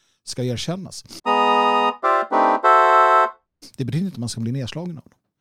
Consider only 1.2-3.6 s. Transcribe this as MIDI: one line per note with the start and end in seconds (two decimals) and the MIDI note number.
1.26 1.89 56
1.26 1.89 59
1.26 1.89 82
1.26 1.89 87
2.03 2.22 65
2.03 2.22 67
2.03 2.22 72
2.03 2.22 74
2.03 2.22 76
2.03 2.22 77
2.32 2.55 57
2.32 2.55 60
2.32 2.55 62
2.32 2.55 63
2.32 2.55 67
2.32 2.55 71
2.64 3.24 66
2.64 3.24 69
2.64 3.24 72
2.64 3.24 76